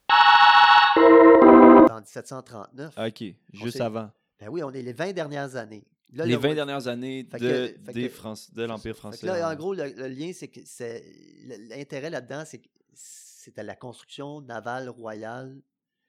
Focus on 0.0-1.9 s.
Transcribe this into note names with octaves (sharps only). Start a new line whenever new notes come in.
G#5 A#5 C#6 E6 F#6
E4 A#4 C5
B3 D#4 E4 G4 C5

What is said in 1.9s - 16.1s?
est en 1739. OK. Juste avant. Ben oui, on est les 20 dernières années. Là, Les le 20 roi- dernières années de, que- fait des que- France, de l'Empire français. là, en gros, le, le lien, c'est que c'est l'intérêt là-dedans, c'est que c'était la construction navale royale